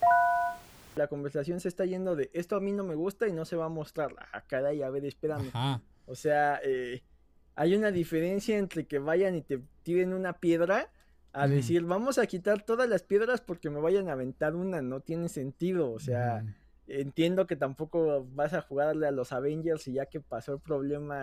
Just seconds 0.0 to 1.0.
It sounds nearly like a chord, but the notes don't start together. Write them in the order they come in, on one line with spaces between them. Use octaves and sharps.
F5 B5 F#6